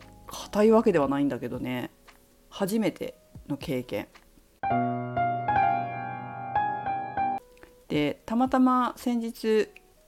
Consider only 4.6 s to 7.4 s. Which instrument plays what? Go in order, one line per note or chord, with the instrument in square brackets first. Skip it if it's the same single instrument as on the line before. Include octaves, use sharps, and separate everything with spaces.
[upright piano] G5
B2 B3 F5
F5
G#5
G5
F5
G#5
G5
G5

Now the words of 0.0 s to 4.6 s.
硬いわけではないんだけどね。初めての経験。